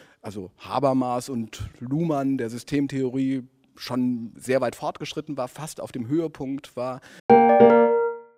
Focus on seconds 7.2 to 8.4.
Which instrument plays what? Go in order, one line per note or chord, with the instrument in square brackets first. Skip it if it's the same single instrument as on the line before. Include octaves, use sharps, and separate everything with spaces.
[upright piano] A#3 [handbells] G5
[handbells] D5
[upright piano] A#3
[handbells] A#4